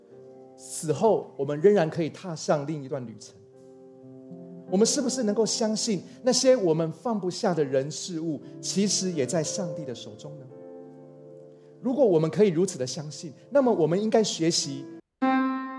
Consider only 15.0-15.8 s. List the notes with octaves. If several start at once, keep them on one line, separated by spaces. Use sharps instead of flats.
C4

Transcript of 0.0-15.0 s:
死后我们仍然可以踏上另一段旅程？我们是不是能够相信，那些我们放不下的人事物，其实也在上帝的手中呢？如果我们可以如此的相信，那么我们应该学习